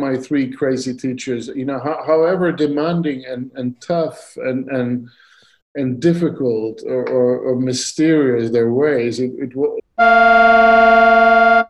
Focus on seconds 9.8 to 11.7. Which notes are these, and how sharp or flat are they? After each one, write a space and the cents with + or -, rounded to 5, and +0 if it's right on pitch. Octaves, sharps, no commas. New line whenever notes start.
A3 +45 F5 +0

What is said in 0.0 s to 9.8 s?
my three crazy teachers. You know, ho- however demanding and, and tough and, and, and difficult or, or, or mysterious their ways, it, it